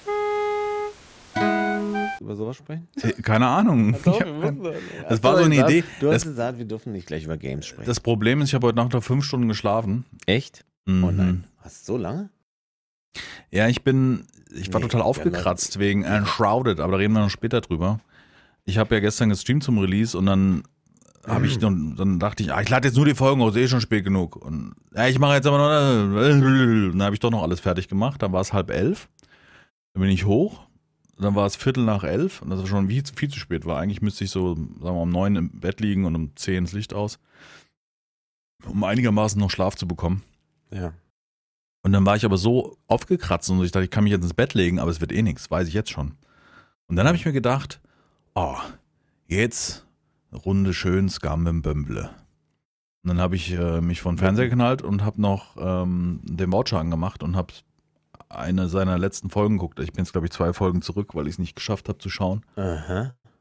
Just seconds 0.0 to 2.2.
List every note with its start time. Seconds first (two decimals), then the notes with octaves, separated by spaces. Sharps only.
0.08 G#4
1.36 G#3 E4 F#5
1.95 G5